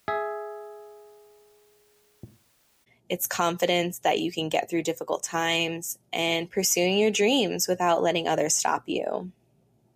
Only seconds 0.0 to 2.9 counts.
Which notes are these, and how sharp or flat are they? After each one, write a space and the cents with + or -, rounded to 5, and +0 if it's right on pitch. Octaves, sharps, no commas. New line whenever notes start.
G#4 +5 E5 +0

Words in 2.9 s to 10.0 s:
It's confidence that you can get through difficult times and pursuing your dreams without letting others stop you.